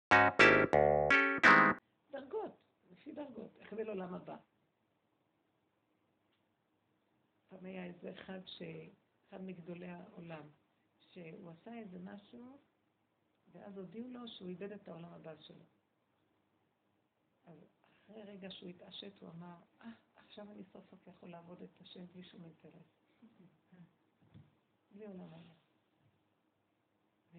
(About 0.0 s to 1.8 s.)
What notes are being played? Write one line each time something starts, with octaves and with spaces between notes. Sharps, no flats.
G#2 C#4 D#4 F#4
G#1 A#3 C#4 E4 G4 A5
D2
C#4 G4 A4
D#3 G3 G#3 B3 C4 E4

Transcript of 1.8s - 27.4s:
דרגות, לפי דרגות, לקבל עולם הבא. פעם היה איזה אחד, ש... אחד מגדולי העולם, שהוא עשה איזה משהו, ואז הודיעו לו שהוא איבד את העולם הבא שלו. אז אחרי רגע שהוא התעשת, הוא אמר, אה, ah, עכשיו אני סוף סוף יכול לעבוד את השם בלי שום אינטרס. בלי עולם הבא. זה